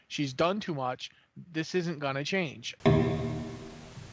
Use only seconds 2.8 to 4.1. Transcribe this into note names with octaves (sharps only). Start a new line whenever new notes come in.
D#2